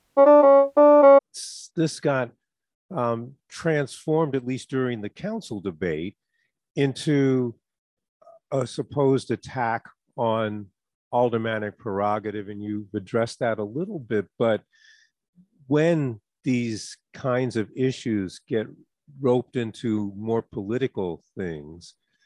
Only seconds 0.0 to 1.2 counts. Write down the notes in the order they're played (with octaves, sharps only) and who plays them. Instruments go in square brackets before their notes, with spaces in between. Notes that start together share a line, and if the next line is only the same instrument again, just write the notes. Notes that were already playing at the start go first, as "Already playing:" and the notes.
[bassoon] C#4
D4
C#4
D4
C#4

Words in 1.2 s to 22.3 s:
this got um, transformed, at least during the council debate, into a supposed attack on aldermanic prerogative. And you've addressed that a little bit. But when these kinds of issues get roped into more political things,